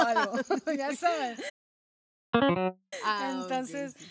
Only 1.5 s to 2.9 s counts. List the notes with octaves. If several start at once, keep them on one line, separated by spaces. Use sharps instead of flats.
A#3
C#4
F3
F#3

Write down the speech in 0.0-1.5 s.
algo, ya sabes.